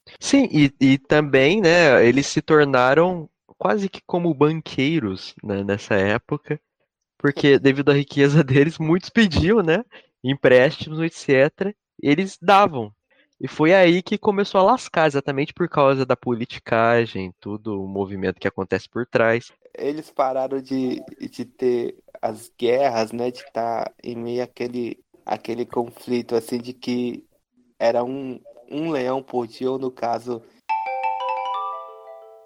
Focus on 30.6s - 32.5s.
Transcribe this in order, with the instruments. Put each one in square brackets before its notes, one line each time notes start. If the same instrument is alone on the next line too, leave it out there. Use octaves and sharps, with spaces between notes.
[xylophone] G5 A5
C5 G5
G5 A5
C5 B5
A5
G5
B5
A4 D6
E5 G5
A4
E5 G5
A4